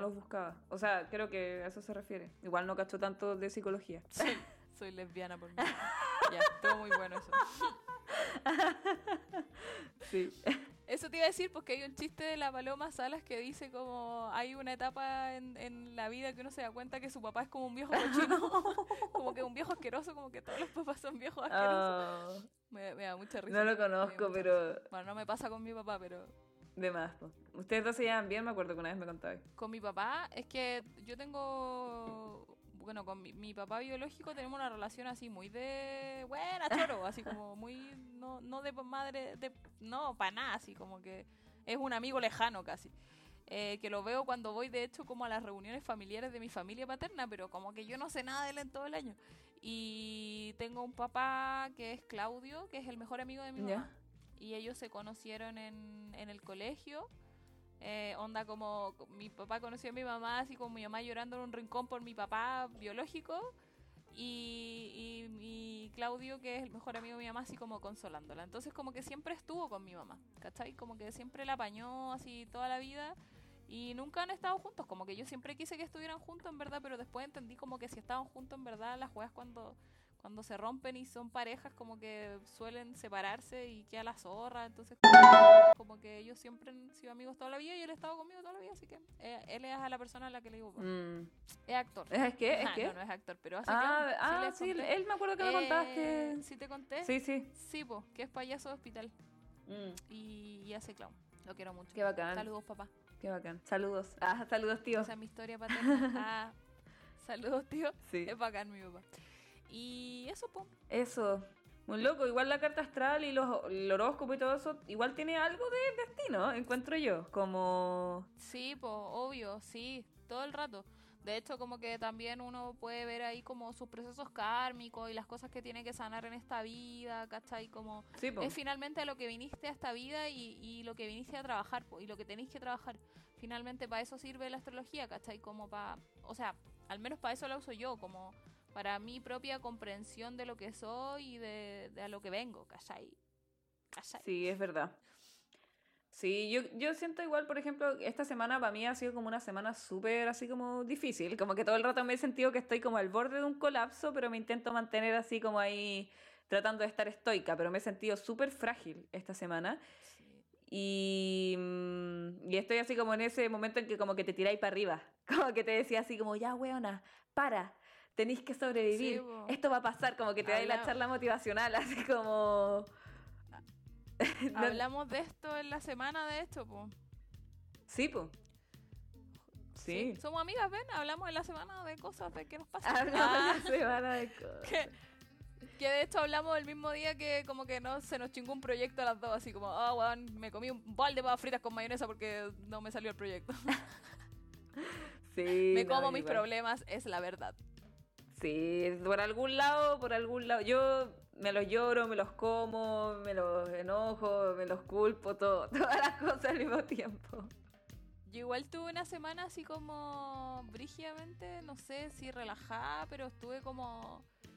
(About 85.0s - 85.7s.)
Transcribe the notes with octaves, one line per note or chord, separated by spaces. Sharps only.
A5
F#5
B5
E5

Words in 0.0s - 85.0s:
los buscaba. O sea, creo que a eso se refiere. Igual no cacho tanto de psicología. Soy, soy lesbiana por mí. ya, estuvo muy bueno eso. Sí. Eso te iba a decir porque hay un chiste de la Paloma Salas que dice como hay una etapa en, en la vida que uno se da cuenta que su papá es como un viejo cochino, como que un viejo asqueroso, como que todos los papás son viejos asquerosos. Ah, Me, me da mucha risa. no lo conozco, pero risa. Bueno, no me pasa con mi papá, pero de más. po. Ustedes dos se llevan bien, me acuerdo que una vez me contabas. con mi papá es que yo tengo... Bueno, con mi, mi papá biológico tenemos una relación así muy de... Buena, choro, así como muy... No, no de madre... De, no, para nada, así como que es un amigo lejano casi. Eh, que lo veo cuando voy de hecho como a las reuniones familiares de mi familia paterna, pero como que yo no sé nada de él en todo el año. Y tengo un papá que es Claudio, que es el mejor amigo de mi mamá. Y ellos se conocieron en, en el colegio. Eh, onda como mi papá conoció a mi mamá, así como mi mamá llorando en un rincón por mi papá biológico. Y, y, y Claudio, que es el mejor amigo de mi mamá, así como consolándola. Entonces como que siempre estuvo con mi mamá, ¿cachai? Como que siempre la apañó así toda la vida. Y nunca han estado juntos, como que yo siempre quise que estuvieran juntos en verdad, pero después entendí como que si estaban juntos en verdad, las juegas cuando, cuando se rompen y son parejas como que suelen separarse y queda la zorra, entonces